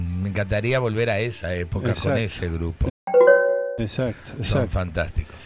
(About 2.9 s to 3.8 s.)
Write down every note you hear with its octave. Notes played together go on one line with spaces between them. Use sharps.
G5
B4
F#4
C#5